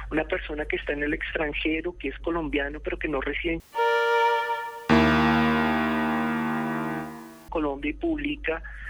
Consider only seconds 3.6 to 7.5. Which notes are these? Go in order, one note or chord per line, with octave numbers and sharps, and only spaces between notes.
A#4 D5
D#2 A#3 E4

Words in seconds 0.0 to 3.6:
una persona que está en el extranjero, que es colombiano, pero que no reside en